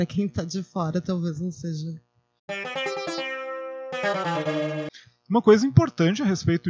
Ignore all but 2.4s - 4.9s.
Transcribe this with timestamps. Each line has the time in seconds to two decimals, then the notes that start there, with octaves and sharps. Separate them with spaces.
2.49 G3
2.65 B3
2.75 C4
2.86 G4
2.97 G4
3.07 E4
3.18 C4
3.92 B3
4.03 G3
4.14 F#3
4.25 E3
4.35 D3
4.45 D3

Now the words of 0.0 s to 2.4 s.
quem está de fora, talvez não seja.